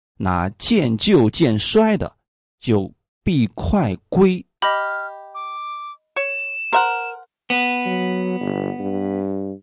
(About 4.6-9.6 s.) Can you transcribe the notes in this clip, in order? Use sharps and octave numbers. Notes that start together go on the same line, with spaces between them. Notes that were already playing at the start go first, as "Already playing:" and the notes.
G4 D#5 B5 F6
D6
C#5 E7
A#4 C5 E5 F#5
B3
F#3
G1
G2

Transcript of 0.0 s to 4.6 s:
那渐旧渐衰的，就必快归